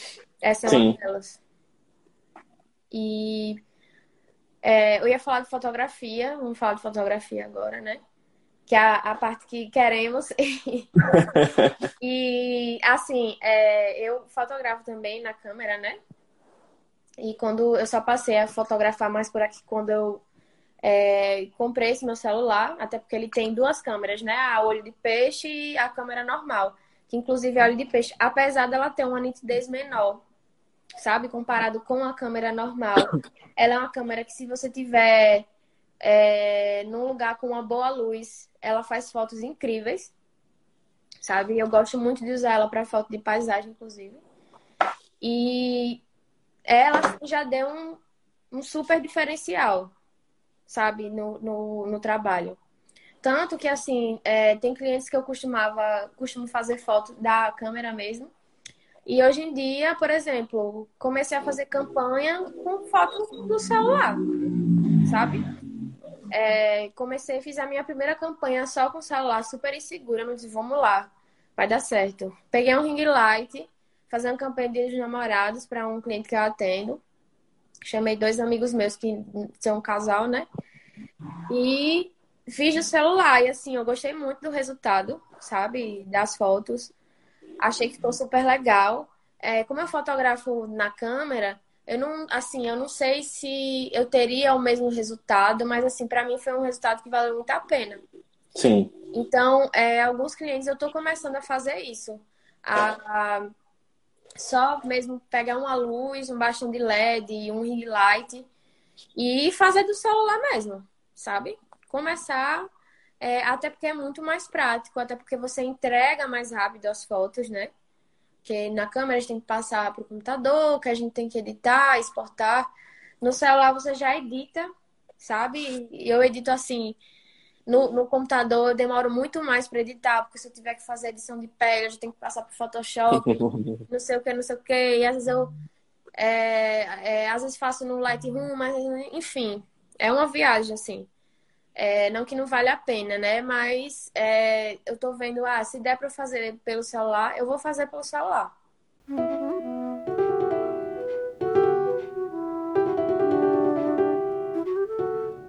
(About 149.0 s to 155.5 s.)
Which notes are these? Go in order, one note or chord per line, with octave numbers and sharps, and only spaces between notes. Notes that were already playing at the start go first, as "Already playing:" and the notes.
C#4
B3 E4
C#4
C#4
F#4
B3
F#4 A4
G4
F#4
F#4
E4
B4
F#4 A4
G4
F#4
B4
F#4
E4
G4
F#4
E4
F#4
D4 G4
F#4
G4
F#4
F#4
E4
F#4
G4
E4
F#4
G4
A4
F#4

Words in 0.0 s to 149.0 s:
Essa é uma delas. E é, eu ia falar de fotografia, vamos falar de fotografia agora, né? Que é a, a parte que queremos. e, assim, é, eu fotografo também na câmera, né? E quando eu só passei a fotografar mais por aqui quando eu é, comprei esse meu celular, até porque ele tem duas câmeras, né? A olho de peixe e a câmera normal. Que inclusive a olho de peixe, apesar dela ter uma nitidez menor, sabe? Comparado com a câmera normal. Ela é uma câmera que se você tiver é, num lugar com uma boa luz, ela faz fotos incríveis, sabe? Eu gosto muito de usar ela para foto de paisagem, inclusive. E ela já deu um, um super diferencial, sabe, no, no, no trabalho. Tanto que, assim, é, tem clientes que eu costumava, costumo fazer foto da câmera mesmo. E hoje em dia, por exemplo, comecei a fazer campanha com foto do celular, sabe? É, comecei, fiz a minha primeira campanha só com o celular, super insegura. Não disse, vamos lá, vai dar certo. Peguei um ring light, fazer uma campanha de dos namorados para um cliente que eu atendo. Chamei dois amigos meus que são um casal, né? E fiz no celular. E assim, eu gostei muito do resultado, sabe? Das fotos. Achei que ficou super legal. É, como eu fotografo na câmera, eu não, assim, eu não sei se eu teria o mesmo resultado, mas assim, para mim foi um resultado que valeu muito a pena. Sim. Então, é, alguns clientes eu estou começando a fazer isso. A, a só mesmo pegar uma luz, um bastão de LED, um ring light e fazer do celular mesmo, sabe? Começar, é, até porque é muito mais prático, até porque você entrega mais rápido as fotos, né? Porque na câmera a gente tem que passar para o computador, que a gente tem que editar, exportar. No celular você já edita, sabe? Eu edito assim, no, no computador eu demoro muito mais para editar, porque se eu tiver que fazer edição de pele, eu já tenho que passar pro Photoshop, não sei o que, não sei o que. E às vezes eu é, é, às vezes faço no Lightroom, mas enfim, é uma viagem, assim. É, não que não vale a pena, né? Mas é, eu tô vendo, ah, se der para fazer pelo celular, eu vou fazer pelo celular.